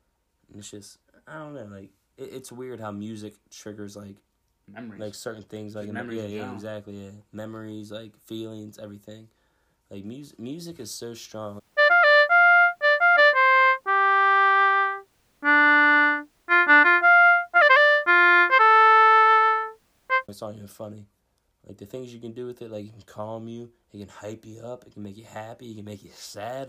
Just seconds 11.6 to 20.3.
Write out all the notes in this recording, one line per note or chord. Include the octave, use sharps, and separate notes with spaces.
D5
F5
D5
F5
D5
F5
D5
C5
G4
D4
F4
D4
F4
F5
F5
D5
C5
D5
F4
C5
A4
C5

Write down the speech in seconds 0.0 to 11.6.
And it's just, I don't know. Like it, it's weird how music triggers like Memories. like certain things. Like memories yeah, yeah, exactly. Yeah, memories, like feelings, everything. Like music, music is so strong.